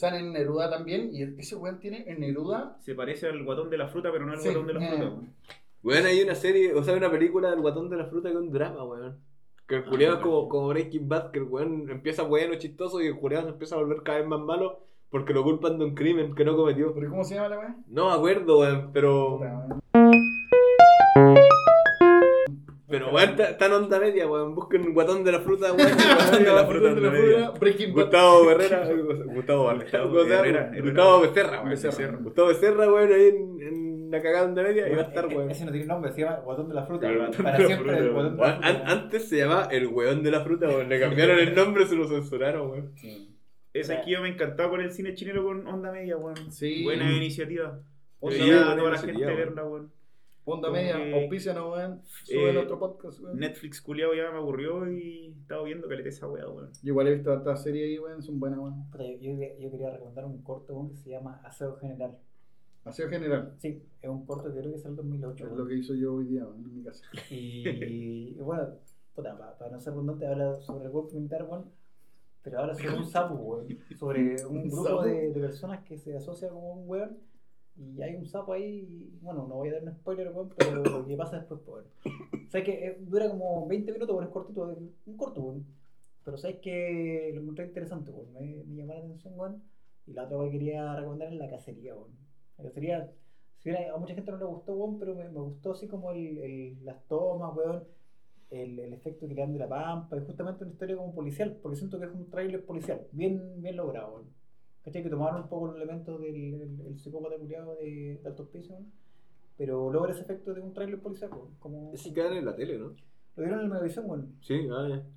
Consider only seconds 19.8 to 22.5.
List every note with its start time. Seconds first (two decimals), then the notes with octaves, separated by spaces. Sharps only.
19.94 A#3
20.13 D#7
20.52 B4
20.79 F5
21.00 G5
21.16 C#3
21.36 C#5
21.51 D#6
21.67 E5
21.86 G#6
22.01 F4
22.22 C5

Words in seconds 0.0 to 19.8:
Sale en Neruda también, y ese weón tiene en Neruda. Se parece al guatón de la fruta, pero no al Sí, guatón de la eh. fruta. weón. Weón, hay una serie, o sea, una película del guatón de la fruta que es un drama, weón. Que el Ah, culiado es me como, como Breaking Bad, que el weón empieza bueno, chistoso, y el culiado se empieza a volver cada vez más malo porque lo culpan de un crimen que no cometió. ¿Pero cómo se llama la weón? No me acuerdo, weón, pero.